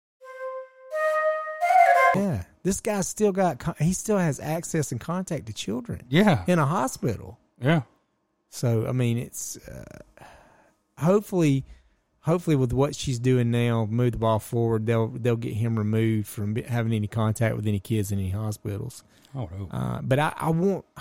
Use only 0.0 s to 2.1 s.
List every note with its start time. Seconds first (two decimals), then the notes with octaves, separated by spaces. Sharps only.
0.22 C5
0.92 D#5
1.61 F5
1.69 F#5
1.78 F5
1.86 C#5
1.95 C5